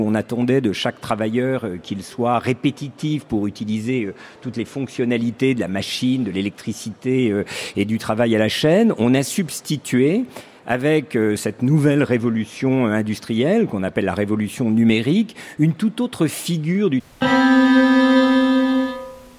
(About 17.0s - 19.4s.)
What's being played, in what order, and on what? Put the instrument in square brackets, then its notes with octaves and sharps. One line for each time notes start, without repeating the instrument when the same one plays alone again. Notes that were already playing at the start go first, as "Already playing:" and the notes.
[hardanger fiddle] B3 C5 [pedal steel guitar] C4